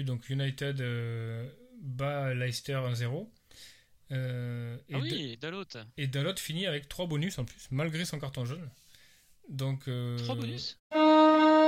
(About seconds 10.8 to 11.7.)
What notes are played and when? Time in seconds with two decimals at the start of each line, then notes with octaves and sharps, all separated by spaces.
10.93 D#4
11.37 D#4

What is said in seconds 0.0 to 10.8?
Donc United euh, bat Leicester 1-0. Euh, ah oui, Dalot. Et Dalot finit avec 3 bonus en plus, malgré son carton jaune. Donc, euh, 3 bonus?